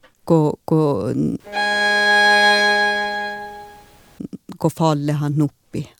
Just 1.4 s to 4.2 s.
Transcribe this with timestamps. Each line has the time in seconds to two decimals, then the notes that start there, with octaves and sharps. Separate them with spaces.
1.50 G#3 G#5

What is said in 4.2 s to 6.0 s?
ko fallehan nuppi.